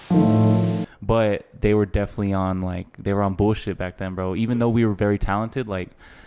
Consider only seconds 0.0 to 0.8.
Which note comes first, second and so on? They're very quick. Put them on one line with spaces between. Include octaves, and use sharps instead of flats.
F3 D#3 A3 A2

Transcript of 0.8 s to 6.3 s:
but they were definitely on like they were on bullshit back then, bro. Even though we were very talented, like